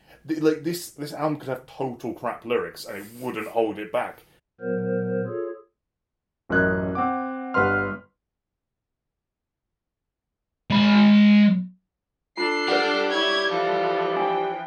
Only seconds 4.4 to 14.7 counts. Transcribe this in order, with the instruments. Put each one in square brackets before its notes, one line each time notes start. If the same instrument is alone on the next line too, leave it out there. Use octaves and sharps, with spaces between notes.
[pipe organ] A#2 F#3 B3 A#4 C5
F4 G#4 A4 C#5
[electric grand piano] A1 F#2 A#4 D#5 F#6 G#6
C4 F#5 D6
G1 G2 B4 F#5 C6 F6
[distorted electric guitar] G#3 B5
[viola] D4 A4 [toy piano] F4 [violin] C7
[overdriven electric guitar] G4 D5 [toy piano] B4 F#5
[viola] E4 C#5 [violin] G#6
[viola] E3 F3 [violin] F4 A4
[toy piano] D4 [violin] G5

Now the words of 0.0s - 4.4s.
like this, this album could have total crap lyrics and it wouldn't hold it back,